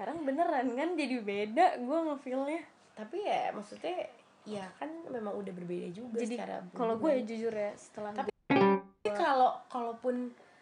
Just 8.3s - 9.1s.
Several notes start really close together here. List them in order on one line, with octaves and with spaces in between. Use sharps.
C#4 G4 G3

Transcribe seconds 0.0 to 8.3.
sekarang beneran kan jadi beda gue ngefeelnya. Tapi ya maksudnya ya kan memang udah berbeda juga jadi secara kalau gue ya jujur ya setelah tapi